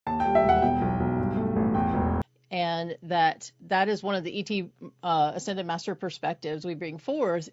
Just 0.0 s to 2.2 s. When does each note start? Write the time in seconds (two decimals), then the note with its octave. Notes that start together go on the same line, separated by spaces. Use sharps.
0.06 D#2 A5
0.20 G5
0.25 G3
0.35 E5
0.43 E1
0.49 F#5
0.62 B2 G5
0.81 B1
1.00 B1
1.18 G2
1.37 A3
1.56 A1
1.74 E2 G5
1.94 E1